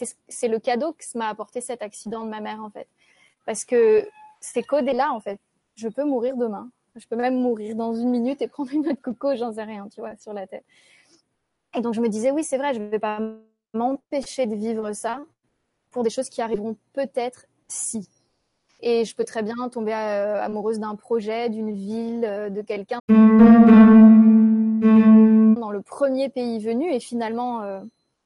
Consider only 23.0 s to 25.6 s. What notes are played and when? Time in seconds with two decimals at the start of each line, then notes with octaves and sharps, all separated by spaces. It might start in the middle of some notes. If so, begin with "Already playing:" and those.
23.09 A3
23.39 A#3
23.67 A3
24.82 A3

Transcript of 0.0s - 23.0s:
c'est le cadeau que m'a apporté cet accident de ma mère, en fait. Parce que c'est codé là, en fait je peux mourir demain. Je peux même mourir dans une minute et prendre une autre coco, j'en sais rien, tu vois, sur la tête. Et donc je me disais, oui, c'est vrai, je ne vais pas m'empêcher de vivre ça pour des choses qui arriveront peut-être si. Et je peux très bien tomber euh, amoureuse d'un projet, d'une ville, euh, de quelqu'un